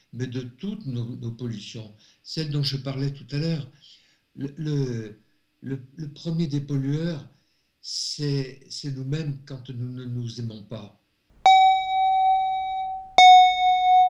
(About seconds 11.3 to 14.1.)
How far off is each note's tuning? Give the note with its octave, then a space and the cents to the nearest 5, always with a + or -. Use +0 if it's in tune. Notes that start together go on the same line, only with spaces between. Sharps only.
F#5 +45
F#5 -10